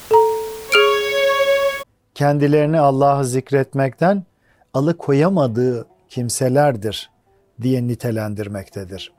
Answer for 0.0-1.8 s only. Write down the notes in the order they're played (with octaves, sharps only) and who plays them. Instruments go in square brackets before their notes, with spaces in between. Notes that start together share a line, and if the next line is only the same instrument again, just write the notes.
[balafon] A4 A#5
[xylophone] G#4 F6 D7 [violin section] C#5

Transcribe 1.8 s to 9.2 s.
kendilerini Allah'ı zikretmekten alıkoyamadığı kimselerdir diye nitelendirmektedir.